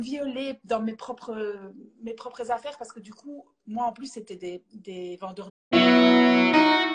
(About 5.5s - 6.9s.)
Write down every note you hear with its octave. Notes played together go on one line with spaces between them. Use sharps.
F#3 B3 E4 F#4
D#4 F#4